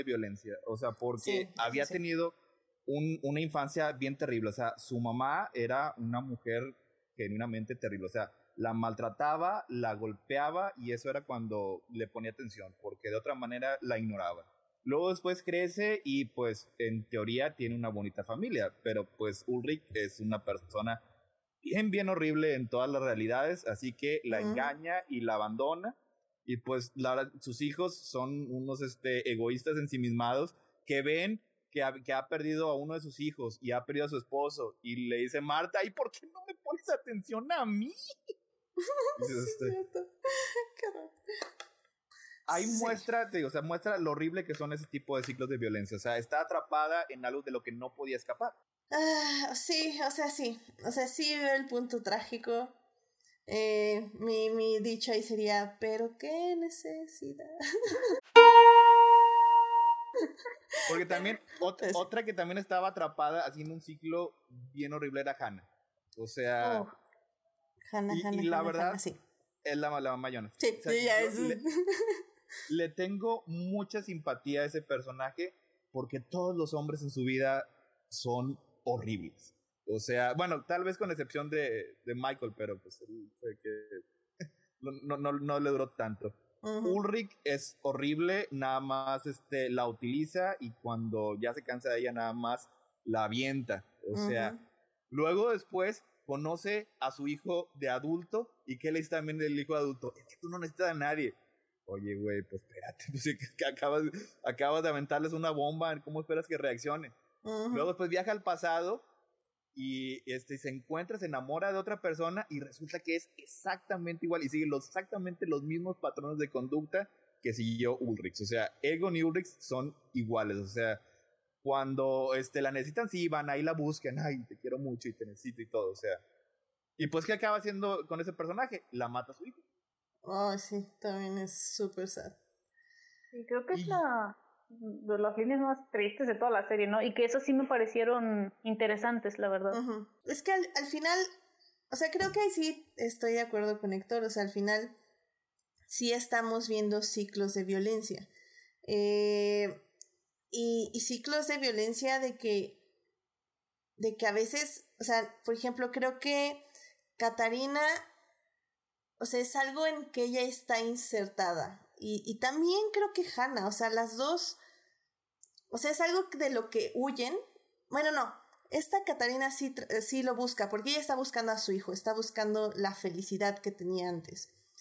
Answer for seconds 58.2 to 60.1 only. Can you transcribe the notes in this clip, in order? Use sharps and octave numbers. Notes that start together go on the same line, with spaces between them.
A#4 A#5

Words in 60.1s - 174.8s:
Porque también, pues otra, que también estaba atrapada haciendo un ciclo bien horrible era Hannah. O sea. Oh. Hannah, y, Hannah, y la verdad, sí. es la, la mamá Sí, ya es. Le, le tengo mucha simpatía a ese personaje porque todos los hombres en su vida son horribles. O sea, bueno, tal vez con excepción de, de Michael, pero pues fue que no, no, no, le duró tanto. Ulrich es horrible, nada más este, la utiliza y cuando ya se cansa de ella, nada más la avienta. O sea, luego después conoce a su hijo de adulto y que le dice también del hijo de adulto, es que tú no necesitas a nadie. Oye, güey, pues espérate, pues que acabas, acabas de aventarles una bomba, ¿cómo esperas que reaccione? Luego después viaja al pasado y este, se encuentra, se enamora de otra persona y resulta que es exactamente igual y sigue los, exactamente los mismos patrones de conducta que siguió Ulrich. O sea, Egon y Ulrich son iguales. O sea, cuando este, la necesitan, sí, van ahí la buscan, ay, te quiero mucho y te necesito y todo. O sea, y pues, ¿qué acaba haciendo con ese personaje? La mata a su hijo. Oh, sí, también es súper sad. Sí, creo que es la de las líneas más tristes de toda la serie, ¿no? Y que eso sí me parecieron interesantes, la verdad. Es que al, al, final, o sea, creo que ahí sí estoy de acuerdo con Héctor, o sea, al final sí estamos viendo ciclos de violencia. Eh, y, y, ciclos de violencia de que, de que a veces, o sea, por ejemplo, creo que Catarina, o sea, es algo en que ella está insertada. Y, y también creo que Hannah, o sea, las dos o sea, es algo de lo que huyen. Bueno, no. Esta Catarina sí, sí lo busca, porque ella está buscando a su hijo, está buscando la felicidad que tenía antes.